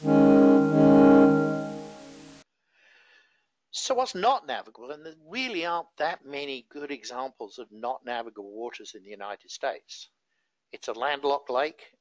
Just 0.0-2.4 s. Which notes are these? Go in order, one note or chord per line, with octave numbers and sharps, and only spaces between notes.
D#3 G#3 C#4
D#3 G#3 C#4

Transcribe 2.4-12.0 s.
So what's not navigable? And there really aren't that many good examples of not navigable waters in the United States. It's a landlocked lake.